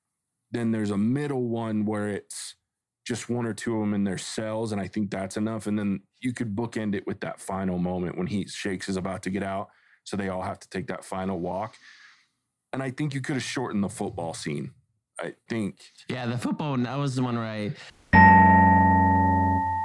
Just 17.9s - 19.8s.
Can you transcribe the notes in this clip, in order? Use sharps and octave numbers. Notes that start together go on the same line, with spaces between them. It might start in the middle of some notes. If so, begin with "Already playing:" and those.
F#2 G#3 A5 A#6